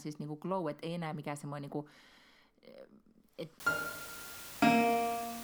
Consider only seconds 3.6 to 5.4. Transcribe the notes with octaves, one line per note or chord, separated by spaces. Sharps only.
F6
A#3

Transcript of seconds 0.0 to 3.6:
siis niin kuin glow, että ei enää mikään semmoinen, niin kuin, et